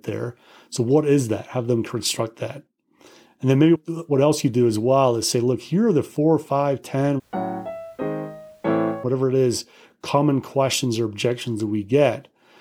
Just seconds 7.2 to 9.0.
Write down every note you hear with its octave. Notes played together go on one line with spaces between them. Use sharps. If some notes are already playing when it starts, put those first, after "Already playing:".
A2 F#3 C#4 E4 F#5
E5
D#3 G#3 C4 D#5
A2 E3 A3 C4 E4 C#5